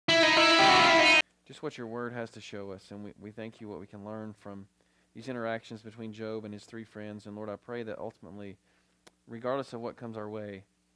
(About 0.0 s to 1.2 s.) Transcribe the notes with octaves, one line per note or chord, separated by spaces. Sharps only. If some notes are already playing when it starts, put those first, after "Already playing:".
E4
D#4
E4
G4
F#4
F4
E4
D#4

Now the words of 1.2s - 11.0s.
just what your word has to show us. And we, we thank you what we can learn from these interactions between Job and his three friends. And Lord, I pray that ultimately, regardless of what comes our way